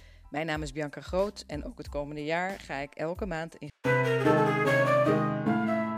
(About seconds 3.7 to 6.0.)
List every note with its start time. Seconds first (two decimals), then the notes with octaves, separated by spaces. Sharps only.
3.85 C3 B4
4.04 A#4
4.19 G#4
4.25 D#3 G#3 A4
4.37 A4
4.45 G#4
4.66 C3 C#5
4.86 D5
5.05 D#3 G#3 D#5
5.46 A2 F5
5.67 E5